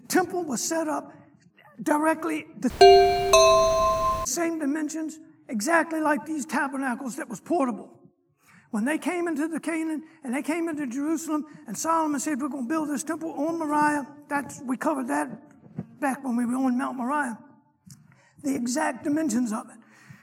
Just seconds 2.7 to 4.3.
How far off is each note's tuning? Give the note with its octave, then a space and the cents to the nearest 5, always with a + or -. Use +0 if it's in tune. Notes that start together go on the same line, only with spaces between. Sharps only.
G4 +0 F5 +15
E5 -20 C6 +0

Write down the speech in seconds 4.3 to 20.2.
same dimensions, exactly like these tabernacles that was portable. When they came into the Canaan and they came into Jerusalem, and Solomon said, We're going to build this temple on Moriah. That's, we covered that back when we were on Mount Moriah. The exact dimensions of it.